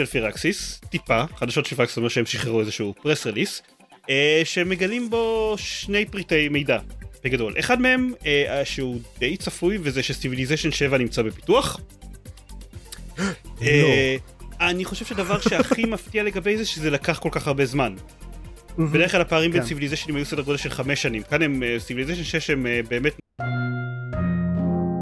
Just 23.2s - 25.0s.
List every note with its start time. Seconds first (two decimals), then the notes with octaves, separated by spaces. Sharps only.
23.39 B2 F5
24.13 F2 D#5
24.55 F3 G#3 C4